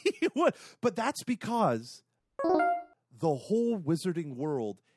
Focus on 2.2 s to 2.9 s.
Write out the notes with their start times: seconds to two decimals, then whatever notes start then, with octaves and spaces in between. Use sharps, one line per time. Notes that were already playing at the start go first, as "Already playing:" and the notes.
2.39 C#5
2.44 E4
2.49 F#4
2.54 D#4
2.59 F5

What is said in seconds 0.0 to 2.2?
he would, but that's because